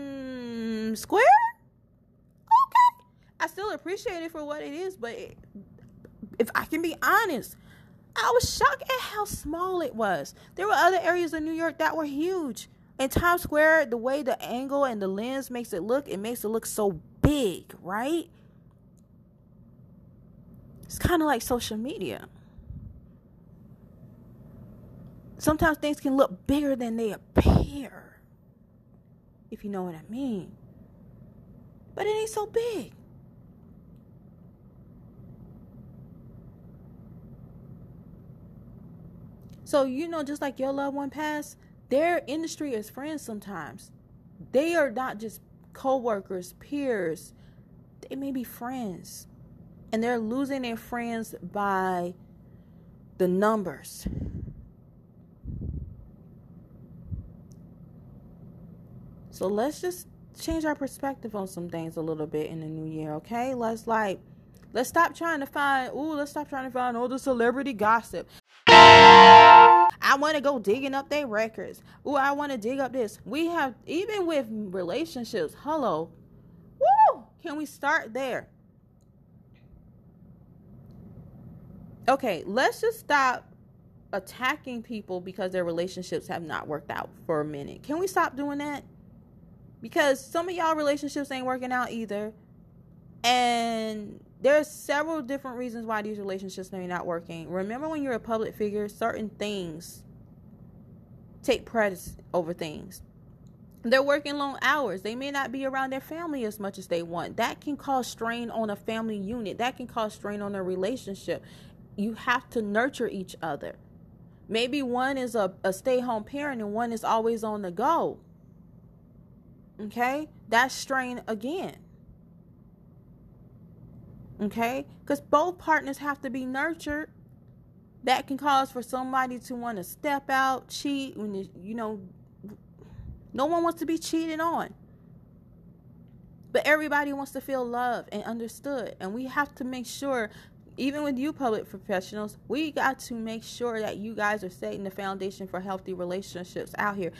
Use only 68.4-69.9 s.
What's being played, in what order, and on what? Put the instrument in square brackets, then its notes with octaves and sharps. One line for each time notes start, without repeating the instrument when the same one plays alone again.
[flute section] F4 A5 [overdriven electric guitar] A#4 E5